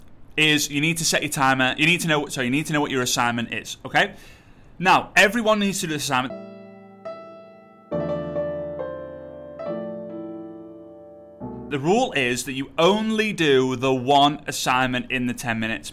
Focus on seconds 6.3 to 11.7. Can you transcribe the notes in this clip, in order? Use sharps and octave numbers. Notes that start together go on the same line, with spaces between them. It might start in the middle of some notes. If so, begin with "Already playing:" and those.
Already playing: A2 G3 E5
E5
E2 D3 F3 A3 D5
E5
D5
D5
C5
E5
A2 F3 A3 D5
E4
C2 B2 A3